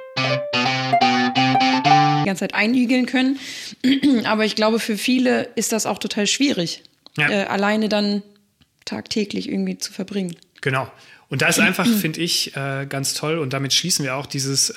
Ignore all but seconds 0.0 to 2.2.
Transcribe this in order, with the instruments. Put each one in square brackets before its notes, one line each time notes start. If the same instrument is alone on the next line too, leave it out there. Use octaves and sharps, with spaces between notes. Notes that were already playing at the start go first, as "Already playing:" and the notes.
Already playing: [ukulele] C5
[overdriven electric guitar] C3
[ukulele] E5
D5
[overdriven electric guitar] B2
[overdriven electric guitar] C3 [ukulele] G5
[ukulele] F5
[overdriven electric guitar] B2 [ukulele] G5
[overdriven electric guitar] C3 [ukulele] G5
[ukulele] G5
[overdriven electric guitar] C3
[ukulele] A5
[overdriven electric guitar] D3 [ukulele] F5
[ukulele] G5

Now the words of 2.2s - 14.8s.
ganze Zeit einügeln können. Aber ich glaube, für viele ist das auch total schwierig ja. äh, alleine dann tagtäglich irgendwie zu verbringen. Genau. Und da ist einfach, finde ich, äh, ganz toll und damit schließen wir auch dieses